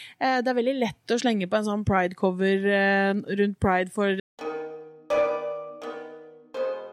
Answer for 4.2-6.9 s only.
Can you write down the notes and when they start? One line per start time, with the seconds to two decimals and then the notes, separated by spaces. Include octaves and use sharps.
4.39 D#3 B3
5.10 D#3 B3 B4 D5
5.82 D#3 B3
6.54 B2 G#3 B3 C5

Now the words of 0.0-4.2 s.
Uh, det er veldig lett å slenge på en sånn Pride-cover uh, rundt Pride for